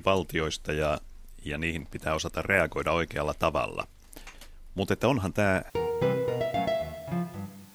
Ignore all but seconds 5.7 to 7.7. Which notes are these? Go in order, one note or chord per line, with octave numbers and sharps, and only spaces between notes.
E2 A#4
C3 E3 G3 C4 B4
B2 A#4
E5
F#3 A3 C#4 F5
E5
D#2
C#3 F3
G2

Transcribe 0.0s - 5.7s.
valtioista ja, ja niihin pitää osata reagoida oikealla tavalla. Mutta että onhan tämä